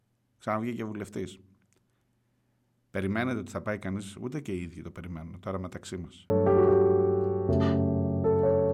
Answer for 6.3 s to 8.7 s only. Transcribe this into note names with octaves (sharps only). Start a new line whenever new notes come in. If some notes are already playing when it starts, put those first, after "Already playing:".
Already playing: G2 F#3 A3 A4 C#5
G4
F#4
G4
F#2 C#3 F#3 A3
A4
C#5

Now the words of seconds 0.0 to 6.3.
ξαναβγήκε βουλευτής. Περιμένετε ότι θα πάει κανείς, ούτε και οι ίδιοι το περιμένουν τώρα μεταξύ μας.